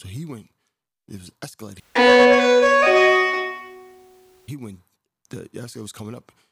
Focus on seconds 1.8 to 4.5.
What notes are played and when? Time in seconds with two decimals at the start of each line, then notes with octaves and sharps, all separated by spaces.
1.95 B3
2.06 C#5
2.17 C#5
2.29 C#5
2.39 B4
2.61 C#5
2.82 F#4 D#5
2.94 D#5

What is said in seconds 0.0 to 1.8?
So he went, it was escalator.